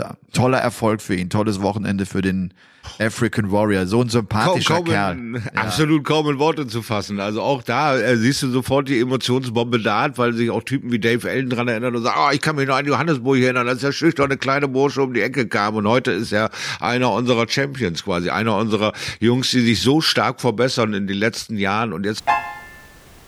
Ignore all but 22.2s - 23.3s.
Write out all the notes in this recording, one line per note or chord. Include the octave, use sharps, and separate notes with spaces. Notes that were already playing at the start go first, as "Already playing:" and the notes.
F5 G#5 A5 C6